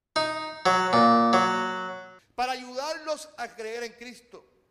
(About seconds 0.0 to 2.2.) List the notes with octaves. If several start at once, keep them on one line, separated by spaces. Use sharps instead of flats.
D#4
F#3
A#2
F#3